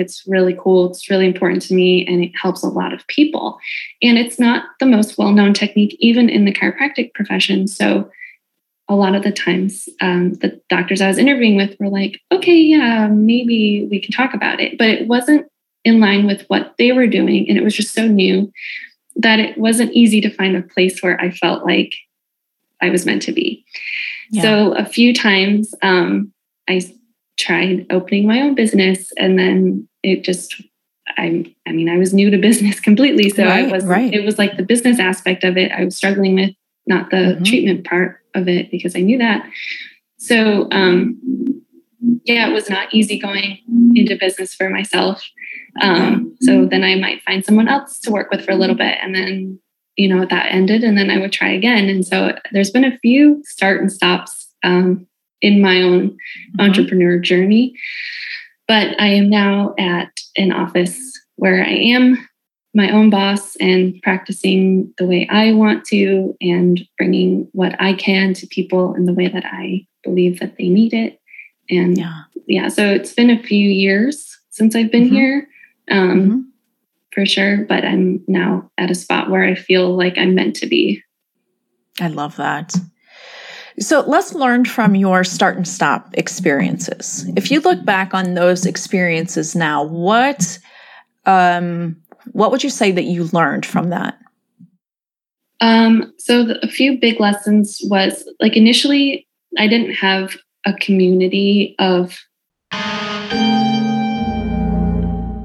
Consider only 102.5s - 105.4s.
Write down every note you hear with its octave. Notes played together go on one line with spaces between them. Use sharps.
G#3 A3
C#3 A3 C4 A#4 G5
A#1 F2 G#3 A#3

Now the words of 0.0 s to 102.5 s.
It's really cool. It's really important to me, and it helps a lot of people. And it's not the most well known technique, even in the chiropractic profession. So a lot of the times um, the doctors I was interviewing with were like, okay, yeah, maybe we can talk about it. But it wasn't in line with what they were doing. And it was just so new that it wasn't easy to find a place where I felt like I was meant to be. Yeah. So a few times um, I tried opening my own business and then it just I I mean I was new to business completely so right, I was right. it was like the business aspect of it I was struggling with not the mm-hmm. treatment part of it because I knew that. So, um, yeah, it was not easy going into business for myself. Um, so then I might find someone else to work with for a little bit, and then you know that ended, and then I would try again. And so there's been a few start and stops um, in my own mm-hmm. entrepreneur journey, but I am now at an office where I am my own boss and practicing the way I want to and bringing what I can to people in the way that I believe that they need it. And yeah, yeah so it's been a few years since I've been mm-hmm. here. Um, mm-hmm. For sure, but I'm now at a spot where I feel like I'm meant to be. I love that. So let's learn from your start and stop experiences. If you look back on those experiences now, what um, what would you say that you learned from that? Um, so the, a few big lessons was like initially I didn't have a community of